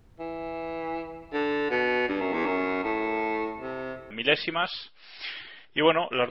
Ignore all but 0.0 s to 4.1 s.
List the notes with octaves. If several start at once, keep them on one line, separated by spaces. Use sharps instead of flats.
E3
D3
B2
G2
F#2
E2
F#2
A2
C3